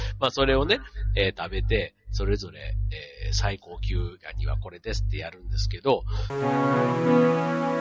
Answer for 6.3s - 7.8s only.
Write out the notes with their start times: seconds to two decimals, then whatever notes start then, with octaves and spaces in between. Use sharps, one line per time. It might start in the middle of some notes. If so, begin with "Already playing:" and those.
Already playing: C#3
6.41 B2 C#4
6.73 E3 B3
7.05 B3 C#4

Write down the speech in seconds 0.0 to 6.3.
まあそれをね、えー、食べて、それぞれ、えー、最高級ガニはこれですってやるんですけど、